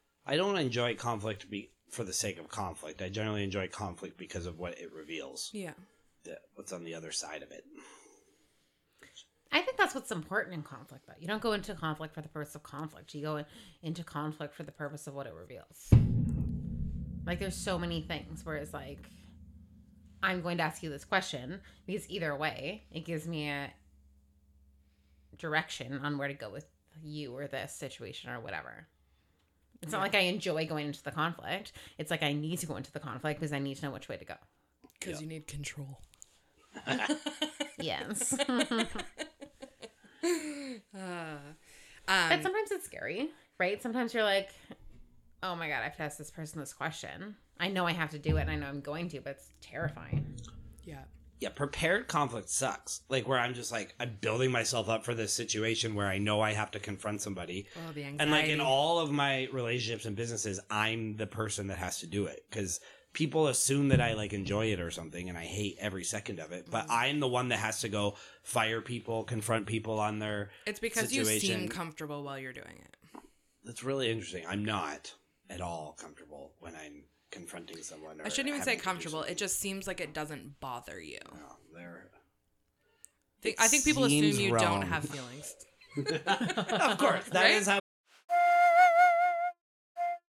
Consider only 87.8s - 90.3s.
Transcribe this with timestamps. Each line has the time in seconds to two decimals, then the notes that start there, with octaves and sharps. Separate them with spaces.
88.30 F5
89.97 F5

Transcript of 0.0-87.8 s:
I don't enjoy conflict be for the sake of conflict. I generally enjoy conflict because of what it reveals. Yeah. the- what's on the other side of it. I think that's what's important in conflict, though. You don't go into conflict for the purpose of conflict. You go in, into conflict for the purpose of what it reveals. Like, there's so many things where it's like, I'm going to ask you this question because either way, it gives me a direction on where to go with you or this situation or whatever. It's not like I enjoy going into the conflict. It's like I need to go into the conflict because I need to know which way to go. Because Yeah. you need control. Yes. Um, But sometimes it's scary, right? Sometimes you're like, oh my God, I have to ask this person this question. I know I have to do it and I know I'm going to, but it's terrifying. yeah. Yeah, prepared conflict sucks. Like where I'm just like I'm building myself up for this situation where I know I have to confront somebody. Oh, the anxiety. And like in all of my relationships and businesses, I'm the person that has to do it because people assume that I like enjoy it or something, and I hate every second of it. But Mm-hmm. I'm the one that has to go fire people, confront people on their. it's because you seem situation. comfortable while you're doing it. That's really interesting. I'm not at all comfortable when I'm confronting someone. Or I shouldn't even say having to do comfortable. It just seems like it doesn't bother you. No, they're- Think- I think people assume you wrong. don't have feelings. of course, that is Right?